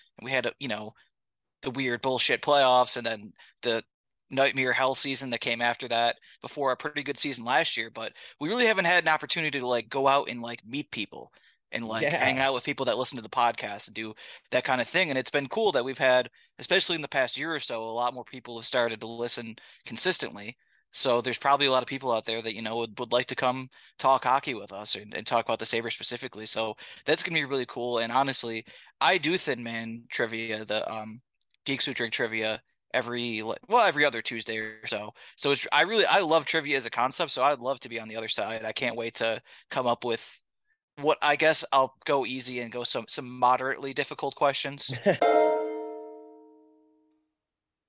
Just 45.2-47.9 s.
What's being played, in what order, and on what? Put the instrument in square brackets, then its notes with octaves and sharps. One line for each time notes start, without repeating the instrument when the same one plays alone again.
[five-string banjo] D#4 A4 D#5 F5 A#5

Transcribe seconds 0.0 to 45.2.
And we had, a, you know, the weird bullshit playoffs and then the nightmare hell season that came after that before a pretty good season last year but we really haven't had an opportunity to like go out and like meet people and like yeah. hang out with people that listen to the podcast and do that kind of thing and it's been cool that we've had especially in the past year or so a lot more people have started to listen consistently so there's probably a lot of people out there that you know would, would like to come talk hockey with us and, and talk about the Sabres specifically. So that's gonna be really cool. And honestly, I do Thin Man trivia, the um Geeks Who Drink trivia every well every other Tuesday or so. So it's I really I love trivia as a concept. So I'd love to be on the other side. I can't wait to come up with what I guess I'll go easy and go some some moderately difficult questions